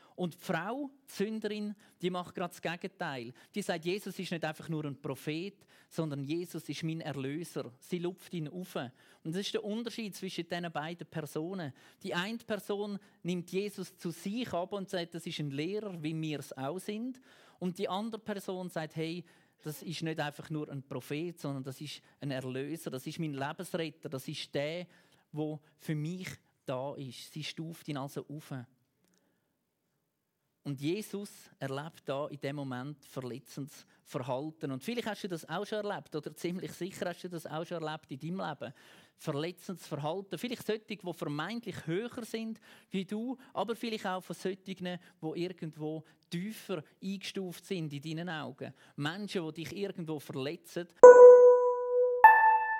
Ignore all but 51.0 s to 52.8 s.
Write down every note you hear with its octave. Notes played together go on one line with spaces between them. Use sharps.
B4
A5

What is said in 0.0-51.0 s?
Und die Frau, die Sünderin, die macht gerade das Gegenteil. Die sagt, Jesus ist nicht einfach nur ein Prophet, sondern Jesus ist mein Erlöser. Sie lupft ihn auf. Und das ist der Unterschied zwischen diesen beiden Personen. Die eine Person nimmt Jesus zu sich ab und sagt, das ist ein Lehrer, wie wir es auch sind. Und die andere Person sagt, hey, das ist nicht einfach nur ein Prophet, sondern das ist ein Erlöser, das ist mein Lebensretter, das ist der, der für mich da ist. Sie stuft ihn also auf. Und Jesus erlebt da in dem Moment verletzendes Verhalten. Und vielleicht hast du das auch schon erlebt, oder ziemlich sicher hast du das auch schon erlebt in deinem Leben. Verletzendes Verhalten. Vielleicht solche, die vermeintlich höher sind wie du, aber vielleicht auch von solchen, die irgendwo tiefer eingestuft sind in deinen Augen. Menschen, die dich irgendwo verletzen.